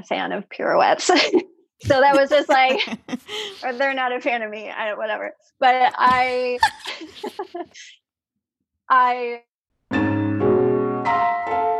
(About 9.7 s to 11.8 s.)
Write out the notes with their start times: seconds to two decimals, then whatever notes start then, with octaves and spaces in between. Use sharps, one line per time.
9.91 G#2 C#4 A6 E7
10.40 B2 G#3 C#4
11.05 F5 A#5 C6 E6 B6
11.47 A4 F5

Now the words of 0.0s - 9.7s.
fan of pirouettes so that was just like or they're not a fan of me i whatever but i i